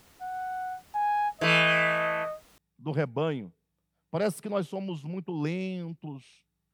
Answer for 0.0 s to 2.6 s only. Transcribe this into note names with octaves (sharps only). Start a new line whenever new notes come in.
F#5
G#5
E3 A3 D#5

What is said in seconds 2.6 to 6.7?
do rebanho. Parece que nós somos muito lentos,